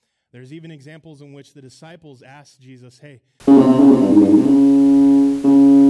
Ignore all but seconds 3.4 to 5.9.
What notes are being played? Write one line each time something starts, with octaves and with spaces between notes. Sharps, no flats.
C#3
C3
C3
C#3
C3
G2
G#2
G2
G#2
C3
C#3
C#3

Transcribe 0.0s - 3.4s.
There's even examples in which the disciples ask Jesus, Hey,